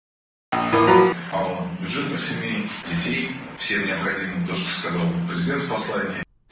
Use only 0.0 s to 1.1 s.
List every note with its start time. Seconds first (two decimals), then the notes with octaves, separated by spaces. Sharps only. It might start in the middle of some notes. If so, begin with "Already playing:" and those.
0.52 A#1
0.73 A2 E3 A#3
0.87 F3 F#3 B4 A#5